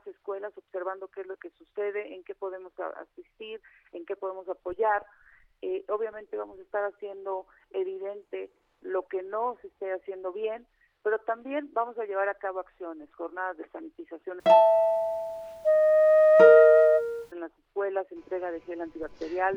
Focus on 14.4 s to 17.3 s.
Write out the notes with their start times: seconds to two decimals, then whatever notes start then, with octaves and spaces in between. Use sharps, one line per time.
14.46 E5 A5
15.65 D#5
16.39 A#4